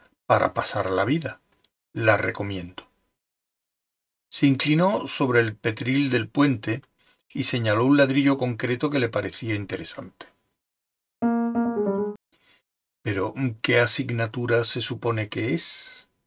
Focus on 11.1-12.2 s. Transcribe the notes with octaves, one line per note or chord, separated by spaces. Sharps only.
A#3
A#3
A#3
G#3
G3
G#3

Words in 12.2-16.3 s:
Pero, ¿qué asignatura se supone que es?